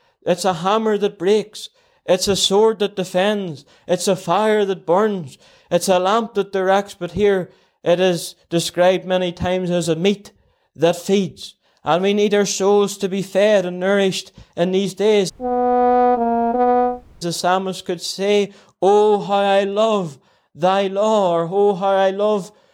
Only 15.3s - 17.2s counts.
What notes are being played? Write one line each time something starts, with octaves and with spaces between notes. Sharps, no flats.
B3
A#3
B3